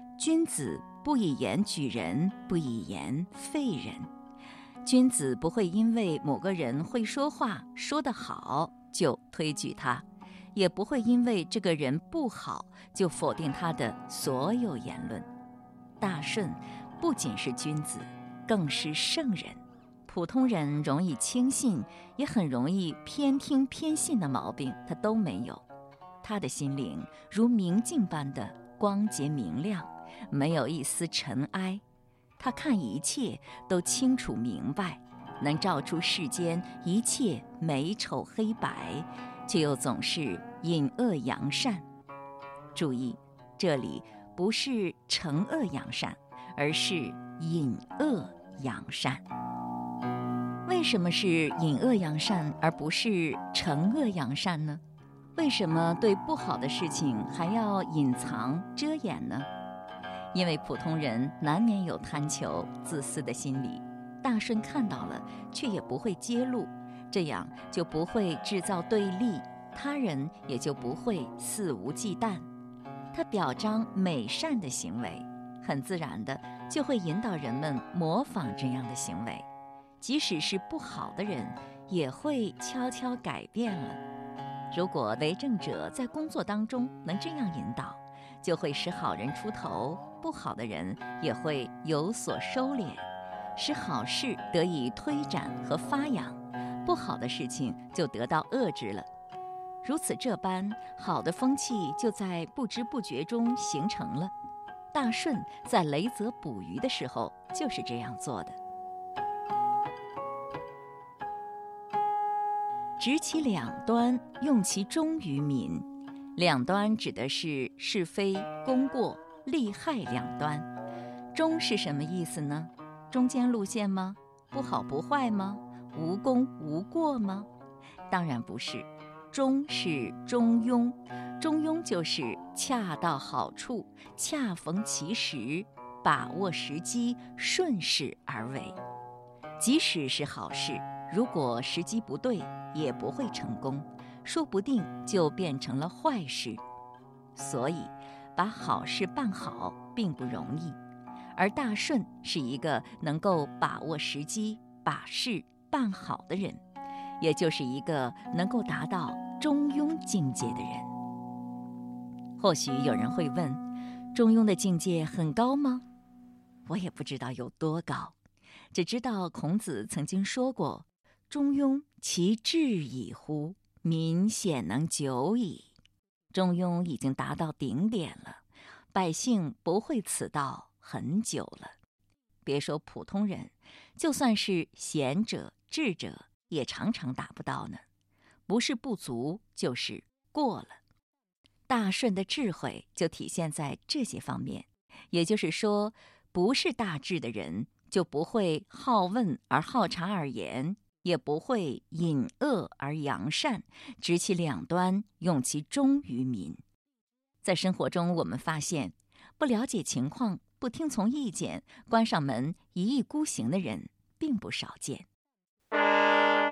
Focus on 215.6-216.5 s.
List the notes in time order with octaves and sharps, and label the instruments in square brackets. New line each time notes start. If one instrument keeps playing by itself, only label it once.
[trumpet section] G#3 D4 A#4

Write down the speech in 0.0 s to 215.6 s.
：“君子不以言举人，不以言废人。”君子不会因为某个人会说话、说得好就推举他，也不会因为这个人不好就否定他的所有言论。大顺不仅是君子，更是圣人。普通人容易轻信，也很容易偏听偏信的毛病，他都没有。他的心灵如明镜般的光洁明亮，没有一丝尘埃。他看一切都清楚明白，能照出世间一切美丑黑白，却又总是隐恶扬善。注意，这里不是惩恶扬善，而是隐恶扬善。为什么是隐恶扬善，而不是惩恶扬善呢？为什么对不好的事情还要隐藏遮掩呢？因为普通人难免有贪求、自私的心理，大顺看到了，却也不会揭露，这样就不会制造对立，他人也就不会肆无忌惮。他表彰美善的行为，很自然的就会引导人们模仿这样的行为。即使是不好的人，也会悄悄改变了。如果为政者在工作当中能这样引导，就会使好人出头，不好的人也会有所收敛，使好事得以推展和发扬，不好的事情就得到遏制了。如此这般，好的风气就在不知不觉中形成了。大顺在雷泽捕鱼的时候就是这样做的。执其两端，用其中于民。两端指的是是非、功过、利害两端。中是什么意思呢？中间路线吗？不好不坏吗？无功无过吗？当然不是。中是中庸，中庸就是恰到好处，恰逢其时，把握时机，顺势而为。即使是好事。如果时机不对，也不会成功，说不定就变成了坏事。所以，把好事办好并不容易。而大顺是一个能够把握时机、把事办好的人，也就是一个能够达到中庸境界的人。或许有人会问：中庸的境界很高吗？我也不知道有多高，只知道孔子曾经说过。中庸其志矣乎？民显能久矣。中庸已经达到顶点了，百姓不会此道很久了。别说普通人，就算是贤者、智者，也常常达不到呢？不是不足，就是过了。大顺的智慧就体现在这些方面，也就是说，不是大智的人，就不会好问而好察而言，也不会隐恶而扬善，执其两端，用其忠于民。在生活中，我们发现，不了解情况、不听从意见、关上门一意孤行的人并不少见。